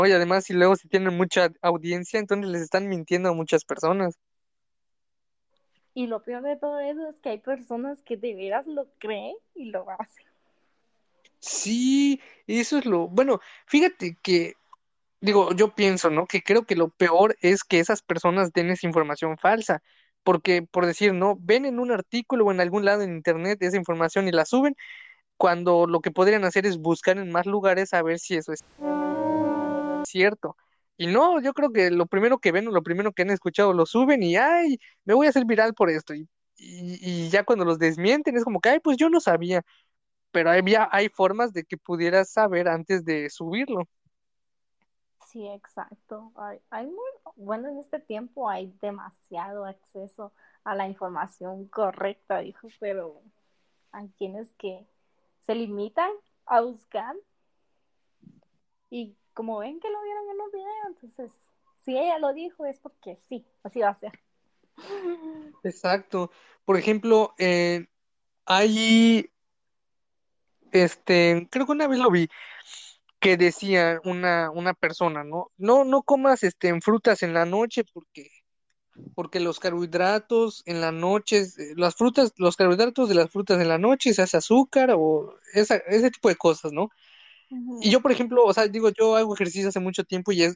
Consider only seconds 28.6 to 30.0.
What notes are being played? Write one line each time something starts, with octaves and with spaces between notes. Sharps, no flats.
F#3 D4
F#3
A2 D#4
A2
A2 D4
F#3
F#3
F#3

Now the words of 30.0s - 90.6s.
cierto. Y no, yo creo que lo primero que ven o lo primero que han escuchado lo suben y, ay, me voy a hacer viral por esto. Y, y, ya cuando los desmienten es como que, ay, pues yo no sabía pero había, hay formas de que pudieras saber antes de subirlo. Sí, exacto. Hay, hay muy, bueno, en este tiempo hay demasiado acceso a la información correcta, dijo, pero hay quienes que se limitan a buscar y como ven que lo vieron en los videos, entonces, si ella lo dijo es porque sí, así va a ser. Exacto. Por ejemplo, eh, hay, este, creo que una vez lo vi, que decía una, una persona, ¿no? No, no comas este, en frutas en la noche porque, porque los carbohidratos en la noche, eh, las frutas, los carbohidratos de las frutas en la noche se hace azúcar o esa, ese tipo de cosas, ¿no? Y yo, por ejemplo, o sea, digo, yo hago ejercicio hace mucho tiempo y, es,